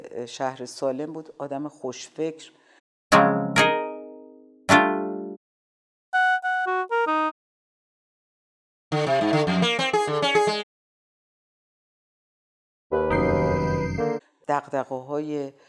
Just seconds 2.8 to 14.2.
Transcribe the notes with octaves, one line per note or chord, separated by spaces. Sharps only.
C#3 F3 F#3 G#3 C4
D#4 G#4 A#4
G3 A3 D4 F4
F#5
F#5
F#4
A#4
D#4
D3
C3
G#2
D3
F2
A#3
C4
G#4
D3
C#4
G#4
G#3
D#2 B4
F1 F#2 D#3 G6 C7
D3 A#3